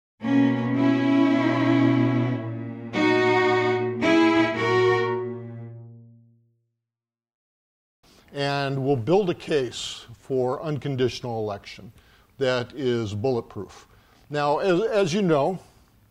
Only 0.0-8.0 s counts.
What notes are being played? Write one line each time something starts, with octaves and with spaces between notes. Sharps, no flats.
B2 A#3 C#4
C#4 E4
B2
A#2
D#4 F#4
A#2
E4 G#4
A#2 F#4 A#4